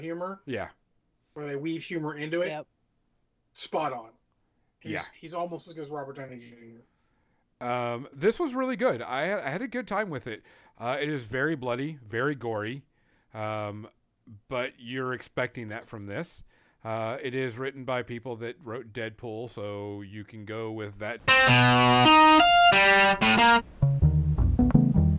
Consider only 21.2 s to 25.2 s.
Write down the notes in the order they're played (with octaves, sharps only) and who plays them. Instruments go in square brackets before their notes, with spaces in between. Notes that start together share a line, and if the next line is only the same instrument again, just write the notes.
[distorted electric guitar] C4
B2
D#4
F5
G3
A2
A#3
[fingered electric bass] C#3
D#2 D3 D#3
A#1 E2
A1 D2 B3
C#3 E3 A3 B3
E2 D#3 G3